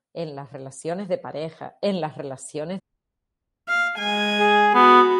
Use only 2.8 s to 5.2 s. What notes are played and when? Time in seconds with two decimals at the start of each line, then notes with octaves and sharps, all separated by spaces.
3.68 F5
3.98 G#3 G#5
4.40 G#4
4.74 B3 F#4